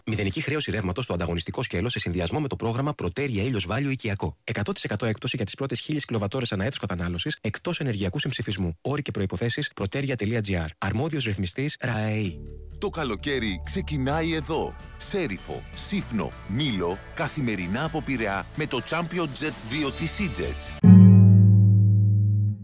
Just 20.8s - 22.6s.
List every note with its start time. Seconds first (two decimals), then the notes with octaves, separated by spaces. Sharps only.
20.84 G#2 F#3 G#3